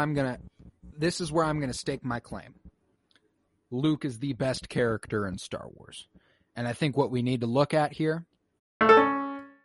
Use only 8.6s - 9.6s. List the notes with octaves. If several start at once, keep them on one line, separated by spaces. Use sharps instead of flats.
A3
A4
C#4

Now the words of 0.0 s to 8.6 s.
I'm gonna this is where I'm gonna stake my claim. Luke is the best character in Star Wars. And I think what we need to look at here